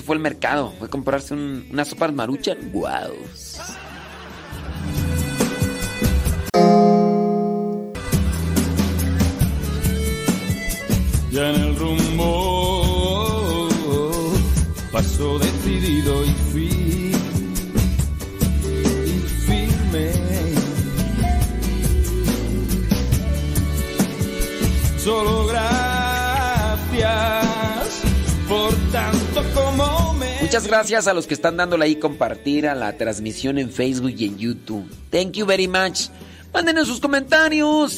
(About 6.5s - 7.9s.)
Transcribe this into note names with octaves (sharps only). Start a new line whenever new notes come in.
F3 G#3